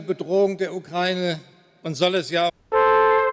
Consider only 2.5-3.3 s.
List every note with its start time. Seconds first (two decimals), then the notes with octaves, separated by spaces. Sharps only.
2.73 A4 C5